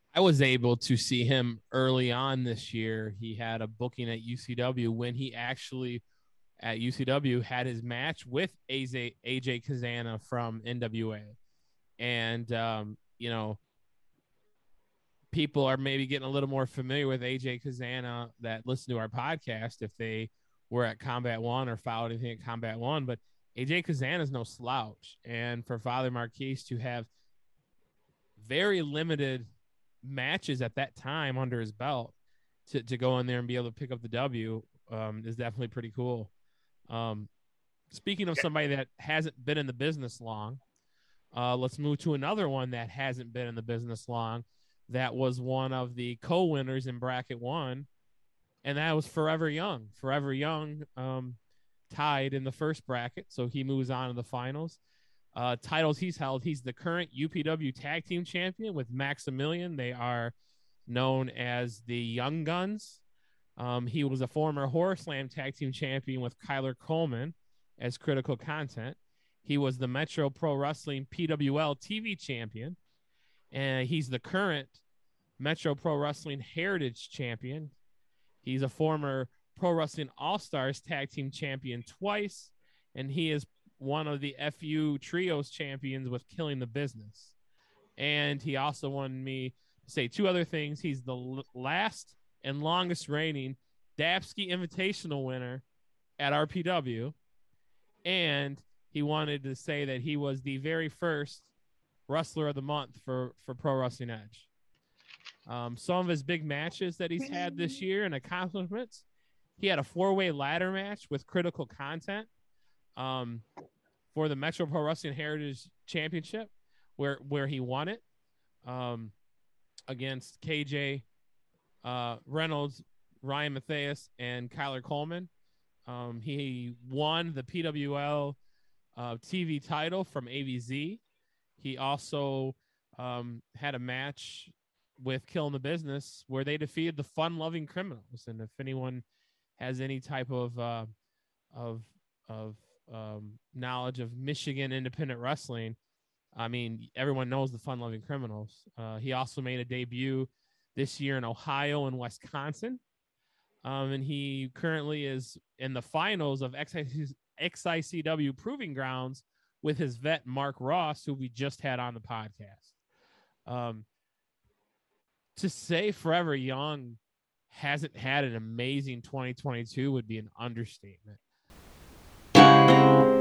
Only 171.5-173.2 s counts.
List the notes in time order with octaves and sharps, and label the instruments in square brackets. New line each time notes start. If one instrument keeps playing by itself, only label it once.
[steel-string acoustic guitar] C#3 E4 F#5 [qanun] G#3 G4 C5
[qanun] C4 A#5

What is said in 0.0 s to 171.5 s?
I was able to see him early on this year. He had a booking at UCW when he actually at UCW had his match with AJ, AJ Cazana from NWA. And, um, you know, people are maybe getting a little more familiar with AJ Cazana that listen to our podcast if they were at Combat One or followed anything at Combat One. But AJ Cazana is no slouch. And for Father Marquise to have very limited matches at that time under his belt to, to go in there and be able to pick up the W um, is definitely pretty cool. Um, speaking of somebody that hasn't been in the business long, uh, let's move to another one that hasn't been in the business long. That was one of the co-winners in bracket one, and that was Forever Young. Forever Young um, tied in the first bracket, so he moves on to the finals uh, titles he's held. He's the current UPW Tag Team Champion with Maximilian. They are known as the Young Guns. Um, he was a former Horror Slam Tag Team Champion with Kyler Coleman as critical content. He was the Metro Pro Wrestling PWL TV Champion, and he's the current Metro Pro Wrestling Heritage Champion. He's a former Pro Wrestling All Stars Tag Team Champion twice, and he is one of the FU Trios champions with Killing the Business. And he also wanted me to say two other things. He's the l- last and longest reigning Dapsky Invitational winner at RPW. And he wanted to say that he was the very first wrestler of the month for, for Pro Wrestling Edge. Um, some of his big matches that he's had this year and accomplishments. He had a four way ladder match with critical content um, for the Metro Pro Wrestling Heritage Championship, where where he won it um, against KJ uh, Reynolds, Ryan Matthias, and Kyler Coleman. Um, he won the PWL uh, TV title from AVZ. He also um, had a match with Killing the Business where they defeated the Fun Loving Criminals. And if anyone has any type of uh, of of um, knowledge of Michigan independent wrestling, I mean, everyone knows the Fun Loving Criminals. Uh, he also made a debut this year in Ohio and Wisconsin. Um, and he currently is in the finals of XIC, XICW Proving Grounds with his vet, Mark Ross, who we just had on the podcast. Um, to say Forever Young hasn't had an amazing 2022 would be an understatement.